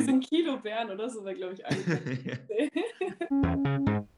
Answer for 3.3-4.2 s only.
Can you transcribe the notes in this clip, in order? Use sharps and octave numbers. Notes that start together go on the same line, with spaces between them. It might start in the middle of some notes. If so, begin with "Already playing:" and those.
Already playing: C#4
E2
C#3
G#2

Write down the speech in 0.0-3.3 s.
sind Kilo Beeren oder so, wäre, glaube ich, ein.